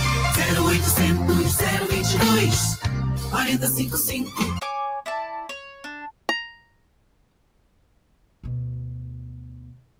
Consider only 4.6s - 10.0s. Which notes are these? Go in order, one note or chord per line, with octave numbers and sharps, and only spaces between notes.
C#5 G#5 D6
E4 D5 A5
C#5
D4
A#5
D2 B2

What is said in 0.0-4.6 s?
0800 022 455